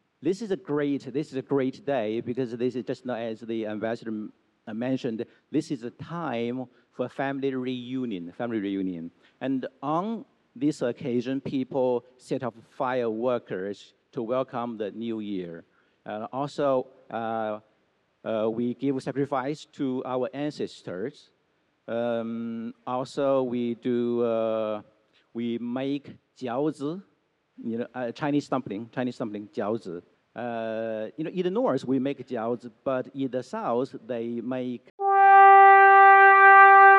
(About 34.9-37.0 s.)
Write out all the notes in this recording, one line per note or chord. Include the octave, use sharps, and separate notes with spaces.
G4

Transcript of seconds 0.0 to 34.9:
This is a great, this is a great day because this is just as the ambassador mentioned, this is a time for family reunion, family reunion. And on this occasion, people set up fireworks to welcome the new year. Uh, also, uh, uh, we give sacrifice to our ancestors. Um, also, we do, uh, we make jiaozi, you know, uh, Chinese dumpling, Chinese dumpling, jiaozi. Uh, you know, in the north we make jiaozi, but in the south they make